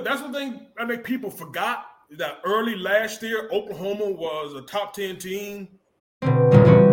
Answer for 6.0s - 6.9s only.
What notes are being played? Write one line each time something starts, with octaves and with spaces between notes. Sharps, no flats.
B2 D3 C4
G1 D#2 A#2 C#3 G3
E3 C4 C#4 F#4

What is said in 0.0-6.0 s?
That's the thing I think people forgot that early last year, Oklahoma was a top 10 team